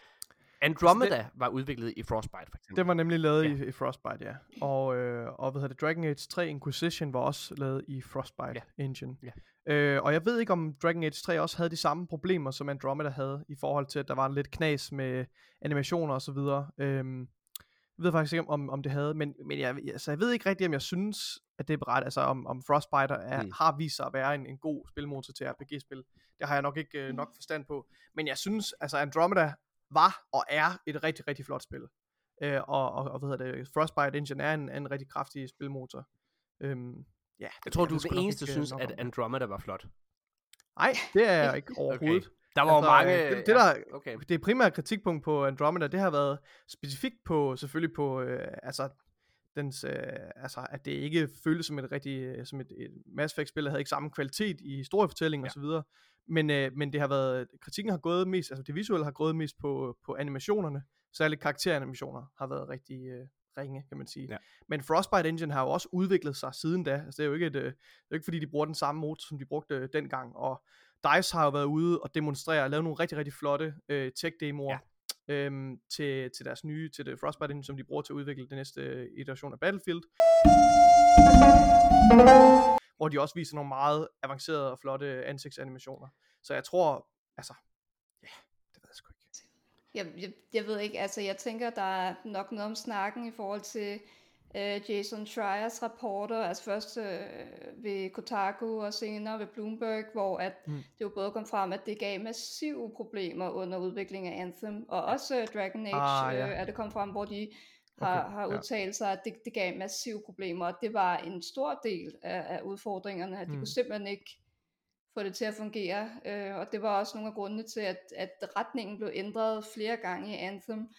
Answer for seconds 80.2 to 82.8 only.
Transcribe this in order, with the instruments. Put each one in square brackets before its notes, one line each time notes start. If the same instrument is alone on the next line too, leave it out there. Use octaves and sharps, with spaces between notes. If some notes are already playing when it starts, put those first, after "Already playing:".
Already playing: [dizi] E5
[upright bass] D4 [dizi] F5
[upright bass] D4
C#4
C4
C#4
D4
[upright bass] C#4 [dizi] F#5
[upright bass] A3
A#3
[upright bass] B3 [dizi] F#5
[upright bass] C4 [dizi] G5
[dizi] G#5
A5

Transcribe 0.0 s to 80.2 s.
Andromeda det, var udviklet i Frostbite, for eksempel. Det var nemlig lavet Ja. i, i Frostbite, ja. Og, øh, og hvad hedder det, Dragon Age 3 Inquisition var også lavet i Frostbite Ja. Engine. Ja. Øh, og jeg ved ikke, om Dragon Age 3 også havde de samme problemer, som Andromeda havde, i forhold til, at der var lidt knas med animationer og så videre. Øhm, jeg ved faktisk ikke, om, om det havde, men, men jeg, altså, jeg ved ikke rigtigt, om jeg synes, at det er berettet, altså om, om Frostbite er, Mm. mm. har vist sig at være en, en god spilmotor til RPG-spil. Det har jeg nok ikke øh, nok forstand på. Men jeg synes, altså Andromeda var og er et rigtig, rigtig flot spil. øh, og, og, og hvad hedder det, Frostbite Engine er en, en rigtig kraftig spilmotor. Øhm, ja, Jeg tror, det du er den eneste, ikke, øh, synes, at om. Andromeda var flot. Nej, det er jeg ikke overhovedet. Der var jo Altså, mange... det- det der- Okay. Det primære kritikpunkt på Andromeda, det har været specifikt på, selvfølgelig på, øh, altså, dens, øh, altså, at det ikke føltes som et rigtig, øh, som et, et Mass Effect spil, der havde ikke samme kvalitet i historiefortælling Ja. og så videre. Men, øh, men det har været, kritikken har gået mest, altså det visuelle har gået mest på, på animationerne, særligt karakteranimationer har været rigtig øh, ringe, kan man sige. Ja. Men Frostbite Engine har jo også udviklet sig siden da, altså det er jo ikke, et, øh, det er jo ikke fordi, de bruger den samme motor, som de brugte øh, dengang, og DICE har jo været ude og demonstrere og lave nogle rigtig, rigtig flotte øh, tech-demoer Ja. Øhm, til, til deres nye, til det Frostbite som de bruger til at udvikle den næste øh, iteration af Battlefield,